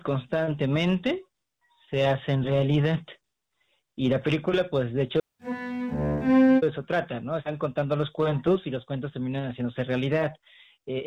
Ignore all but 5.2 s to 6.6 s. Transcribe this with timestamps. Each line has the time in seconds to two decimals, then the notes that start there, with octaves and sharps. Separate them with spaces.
5.45 B3
5.96 D2
6.26 C4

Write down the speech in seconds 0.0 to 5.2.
constantemente, se hacen realidad. Y la película, pues de hecho